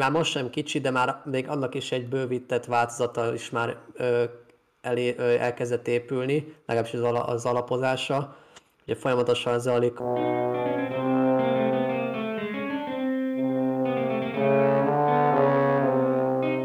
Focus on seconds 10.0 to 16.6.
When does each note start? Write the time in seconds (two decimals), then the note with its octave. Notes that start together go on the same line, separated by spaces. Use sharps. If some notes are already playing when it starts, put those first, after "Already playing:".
Already playing: B2
10.16 D#4
10.54 D4
10.66 C#4
10.78 C4
10.90 C3 C4
11.39 A#3
11.56 A3
11.73 B3
11.89 A#3
12.14 A3
12.38 G#3
12.54 C#4
12.70 D4
12.87 C4
13.36 C3
13.85 B3
13.97 A#3
14.10 A3
14.22 A#3
14.34 C#3 A3
14.83 D3
15.08 B3
15.32 C#3
15.81 C3
16.43 D#4